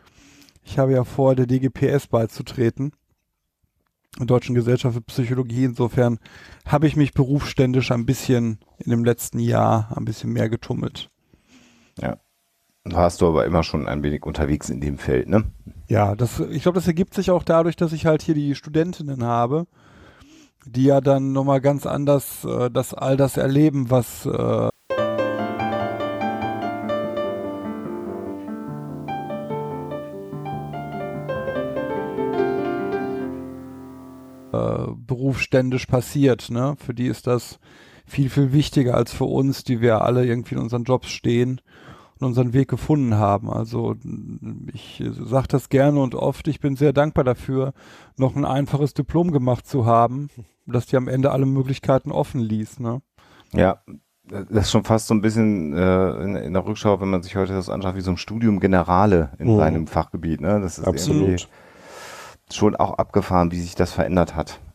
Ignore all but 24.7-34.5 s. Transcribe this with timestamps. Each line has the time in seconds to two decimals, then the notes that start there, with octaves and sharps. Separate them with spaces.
24.90 C5
24.97 A2 D5
25.18 D4 C5
25.39 A3 F5
25.59 A2 G5
25.72 D5
25.80 A2 F5
26.00 D4 D5
26.21 A3 G5
26.42 A2 G5
26.62 D4 F5
26.83 A3
26.89 D5
27.03 F3
27.17 D5
27.23 G2
27.44 D4
27.65 A3
27.85 F3
28.06 G2
28.26 D4
28.48 A3
28.68 D3
28.88 F2
29.08 D4 G5
29.30 A3 D5
29.50 D3 A4
29.70 F2 A4
29.90 D4 D5
30.12 G3
30.32 D3
30.45 G5
30.52 D2
30.73 D4 F5
30.92 G3 F5
31.00 D5
31.14 D3
31.29 C5
31.35 D2
31.47 C5
31.55 C3 D5
31.76 D4 C5
31.90 A4
31.96 G3 G4
32.17 C3 A4
32.33 F4
32.38 C3 G4
32.58 D4
32.65 F4
32.79 G3
32.92 G4
32.99 C3
33.20 F2